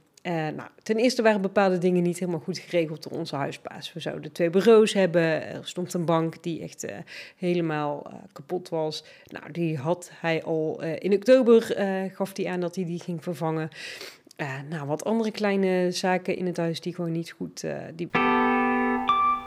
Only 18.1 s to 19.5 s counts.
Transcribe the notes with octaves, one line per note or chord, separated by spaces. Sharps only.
B3 G4 A4
D6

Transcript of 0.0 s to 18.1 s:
Uh, nou, ten eerste waren bepaalde dingen niet helemaal goed geregeld door onze huisbaas. We zouden twee bureaus hebben. Er stond een bank die echt uh, helemaal kapot was. Nou, die had hij al in oktober, gaf hij aan dat hij die ging vervangen. Uh, nou, wat andere kleine zaken in het huis die gewoon niet goed, uh, die